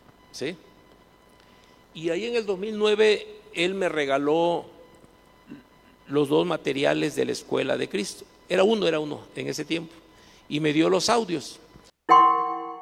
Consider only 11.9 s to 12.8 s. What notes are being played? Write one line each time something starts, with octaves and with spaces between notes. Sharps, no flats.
E4 A#4 F#5 G5 C6 C#6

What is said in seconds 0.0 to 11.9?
¿sí? Y ahí en el 2009 él me regaló los dos materiales de la escuela de Cristo. Era uno, era uno en ese tiempo. Y me dio los audios.